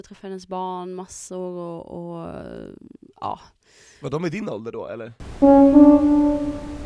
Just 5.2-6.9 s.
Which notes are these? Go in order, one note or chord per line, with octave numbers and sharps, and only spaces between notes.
C#4
D4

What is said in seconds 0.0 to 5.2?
Jag träffade hennes barn massor och, och ja. Var de i din ålder då eller?